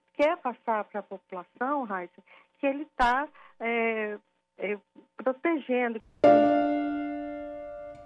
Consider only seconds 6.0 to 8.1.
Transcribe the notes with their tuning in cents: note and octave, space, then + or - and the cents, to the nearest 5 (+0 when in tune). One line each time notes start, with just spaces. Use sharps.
D4 +0 F5 -10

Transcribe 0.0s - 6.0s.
quer passar para a população, Raíssa, que ele está é, é, protegendo,